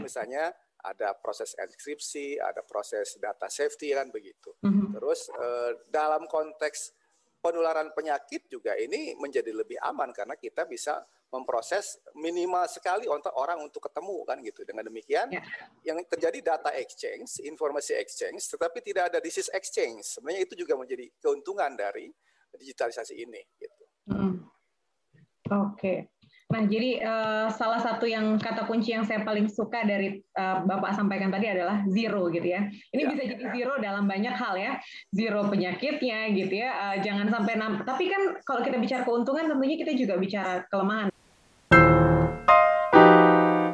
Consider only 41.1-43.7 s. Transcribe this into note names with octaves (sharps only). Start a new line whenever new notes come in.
D#1 E3 C5 E6 G6 C7
D#5 F5 C6 D#6
F3 D#4 F#4 G4 B4